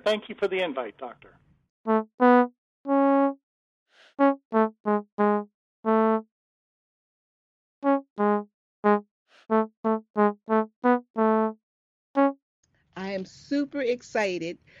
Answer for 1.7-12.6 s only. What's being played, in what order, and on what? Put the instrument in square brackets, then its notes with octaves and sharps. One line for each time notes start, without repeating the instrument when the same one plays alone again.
[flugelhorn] A3
B3
C#4
C#4
A3
G#3
G#3
A3
C#4
G#3
G#3
A3
A3
G#3
A3
B3
A3
C#4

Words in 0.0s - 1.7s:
Thank you for the invite, Doctor.